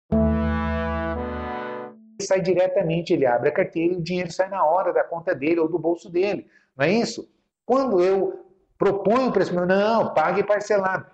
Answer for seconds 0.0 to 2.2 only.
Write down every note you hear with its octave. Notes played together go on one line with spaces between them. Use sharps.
D#2 E3 A3
B2 D3 B3